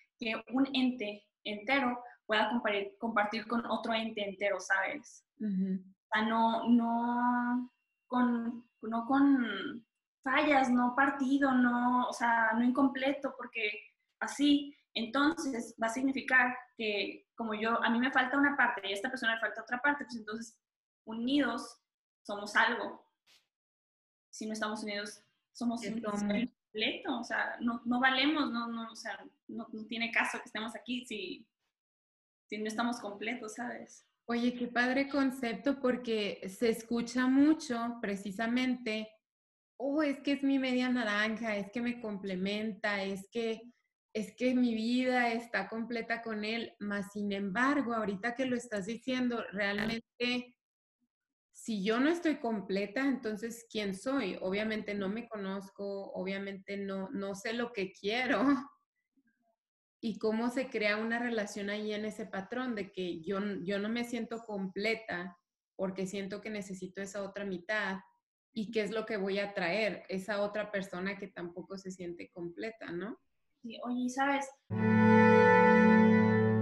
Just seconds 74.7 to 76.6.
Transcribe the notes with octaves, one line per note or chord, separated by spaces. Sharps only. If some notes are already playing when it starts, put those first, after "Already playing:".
Already playing: A2 F#3
A4 B4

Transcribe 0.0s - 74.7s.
que un ente entero pueda compartir, compartir con otro ente entero, ¿sabes? O sea, no, no, con, no con fallas, no partido, no, o sea, no incompleto, porque así, entonces va a significar que como yo, a mí me falta una parte y a esta persona le falta otra parte, pues entonces unidos somos algo. Si no estamos unidos, somos un completo, o sea, no, no valemos, no, no, o sea, no, no, tiene caso que estemos aquí si, si no estamos completos, ¿sabes? Oye, qué padre concepto porque se escucha mucho precisamente oh, es que es mi media naranja, es que me complementa, es que es que mi vida está completa con él, más sin embargo, ahorita que lo estás diciendo, realmente, si yo no estoy completa, entonces, ¿quién soy? Obviamente no me conozco, obviamente no, no sé lo que quiero. Y cómo se crea una relación ahí en ese patrón de que yo, yo no me siento completa porque siento que necesito esa otra mitad y qué es lo que voy a traer esa otra persona que tampoco se siente completa, ¿no? Sí, oye, ¿sabes?